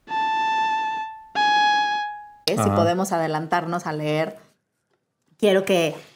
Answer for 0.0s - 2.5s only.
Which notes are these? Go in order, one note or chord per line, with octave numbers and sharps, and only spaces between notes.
A5
G#5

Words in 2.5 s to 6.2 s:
si podemos adelantarnos a leer, quiero que,